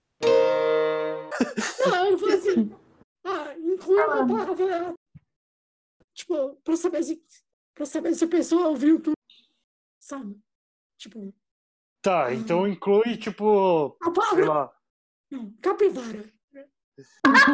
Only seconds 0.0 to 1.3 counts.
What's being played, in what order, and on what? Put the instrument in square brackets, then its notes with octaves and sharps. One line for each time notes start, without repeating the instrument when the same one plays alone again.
[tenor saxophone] D#3 [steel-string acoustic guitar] A#4 C5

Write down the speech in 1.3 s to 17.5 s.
Não, eu falei assim. Ah, inclui uma palavra. Tipo, pra saber se. Pra saber se a pessoa ouviu tudo. Sabe? Tipo. Tá, então inclui, tipo. A Sei palavra. lá. Não, capivara.